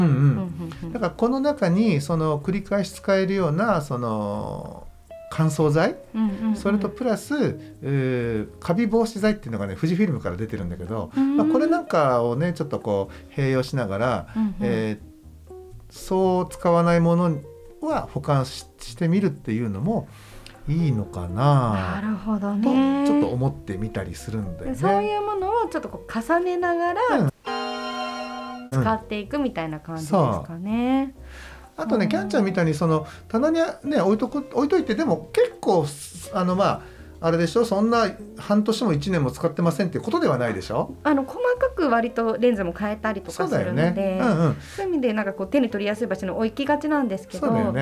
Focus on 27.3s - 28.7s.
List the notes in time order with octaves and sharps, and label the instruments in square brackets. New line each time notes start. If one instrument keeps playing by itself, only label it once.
[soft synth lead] B3 [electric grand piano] G#4 A#4 G5 [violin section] D#5 F#5 F6 [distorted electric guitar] C6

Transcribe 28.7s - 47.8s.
使っていくみたいな感じですかね。あとね、うん。キャンちゃんみたいにその棚にね置いとく置いといてでも結構あのまああれでしょ？そんな 半年も1年も使ってませんっていうことではないでしょ？あの細かく割とレンズも変えたりとかするので、うんうん。そういう意味でなんかこう手に取りやすい場所に置きがちなんですけど、ね。